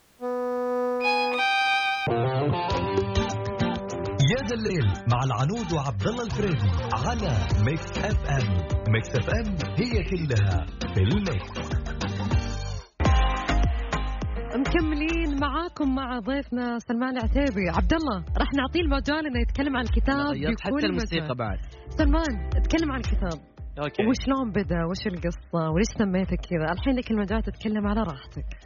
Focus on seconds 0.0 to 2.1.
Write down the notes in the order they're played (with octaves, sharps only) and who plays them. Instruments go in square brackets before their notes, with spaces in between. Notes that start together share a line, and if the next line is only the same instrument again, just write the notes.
[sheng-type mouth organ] B3
[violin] G#5 D#7
G5 D#6